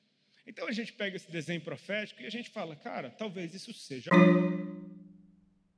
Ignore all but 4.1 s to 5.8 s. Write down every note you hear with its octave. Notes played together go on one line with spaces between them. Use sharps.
F3 G3 D4 F4 C#5